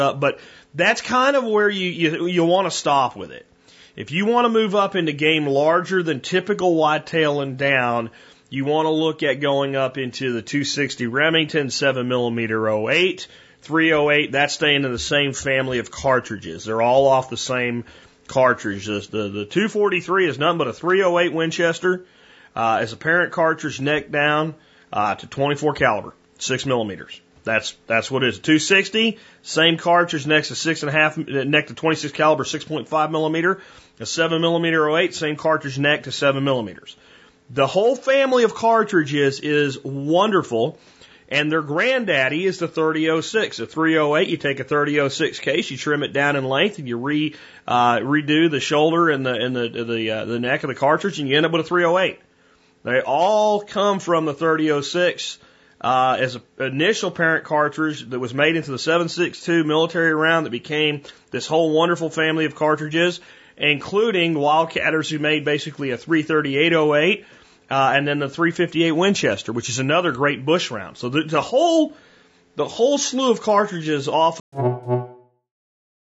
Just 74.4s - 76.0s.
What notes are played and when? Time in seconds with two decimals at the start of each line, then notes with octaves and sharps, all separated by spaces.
74.55 C#3
74.59 B2
74.86 B2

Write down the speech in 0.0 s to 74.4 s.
up, but that's kind of where you you, you want to stop with it. If you want to move up into game larger than typical whitetail and down, you want to look at going up into the 260 Remington 7 millimeter 08 308, that's staying in the same family of cartridges. They're all off the same cartridge. The, the, the 243 is nothing but a 308 Winchester uh, as a parent cartridge neck down uh, to 24 caliber, 6 millimeters. That's that's what it is. 260, same cartridge next to six and a half neck to 26 caliber, 6.5 millimeter. A 7 millimeter 08, same cartridge neck to 7 millimeters. The whole family of cartridges is wonderful. And their granddaddy is the 3006. A 308, you take a 3006 case, you trim it down in length, and you re uh, redo the shoulder and the and the the uh, the neck of the cartridge, and you end up with a 308. They all come from the 3006 uh, as an initial parent cartridge that was made into the 762 military round that became this whole wonderful family of cartridges, including Wildcatters who made basically a 33808 uh, and then the 358 Winchester, which is another great bush round. So the, the whole the whole slew of cartridges off